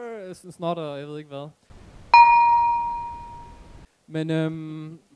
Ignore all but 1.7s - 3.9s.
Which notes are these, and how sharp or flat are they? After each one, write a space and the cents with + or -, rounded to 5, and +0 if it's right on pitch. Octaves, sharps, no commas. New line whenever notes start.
A#5 +20